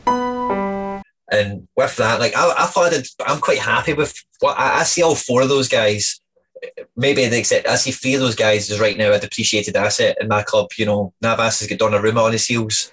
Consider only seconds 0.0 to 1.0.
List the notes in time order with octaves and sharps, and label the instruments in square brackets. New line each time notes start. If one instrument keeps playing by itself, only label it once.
[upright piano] B3 [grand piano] B5
[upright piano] G3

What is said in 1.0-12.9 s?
And with that, like I, I thought that I'm quite happy with what I, I see all four of those guys. Maybe they accept. I see three of those guys is right now a depreciated asset in my club. You know, Navas has got Donnarumma on his heels.